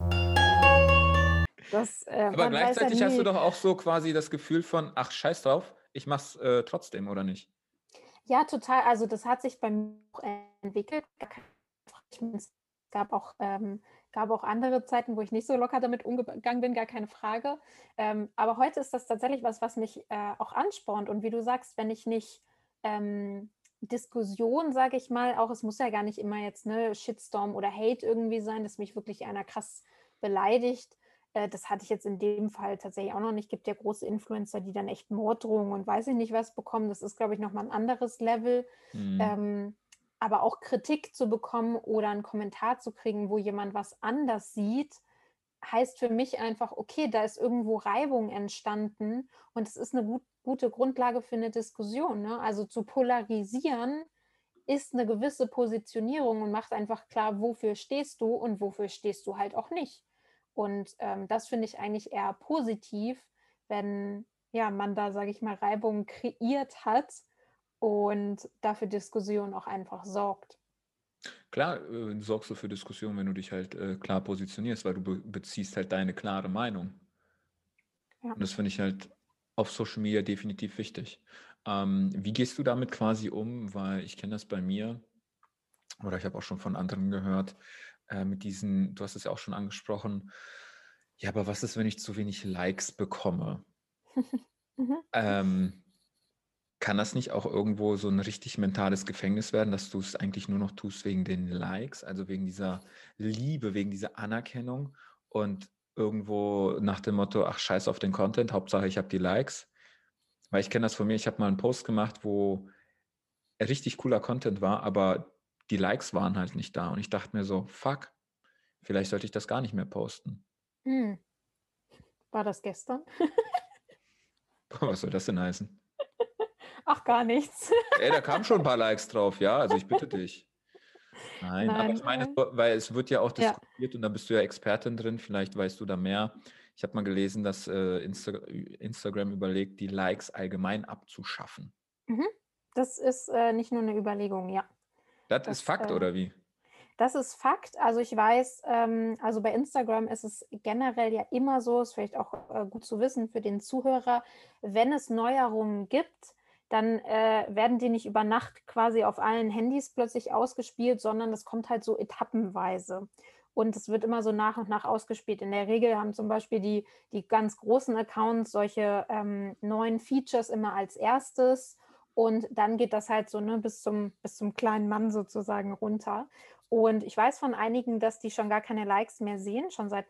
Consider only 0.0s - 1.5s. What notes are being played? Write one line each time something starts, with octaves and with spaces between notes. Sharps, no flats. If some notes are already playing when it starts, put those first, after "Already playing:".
Already playing: F2
F5
G#5
F#2
F2
E2 C#5
C#5
D5